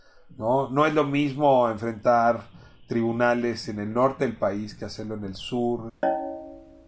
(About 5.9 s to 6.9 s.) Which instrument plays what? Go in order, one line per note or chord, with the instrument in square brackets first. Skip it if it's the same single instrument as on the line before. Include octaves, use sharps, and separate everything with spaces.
[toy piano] C#4 D#4 E4 C#5 D#5